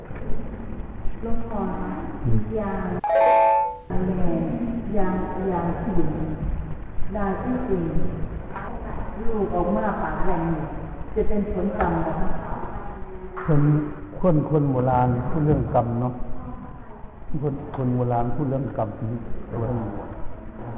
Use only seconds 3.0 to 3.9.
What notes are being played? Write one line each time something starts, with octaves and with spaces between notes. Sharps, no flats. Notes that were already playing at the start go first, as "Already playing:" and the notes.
G#5
E5
C#5
A5
B4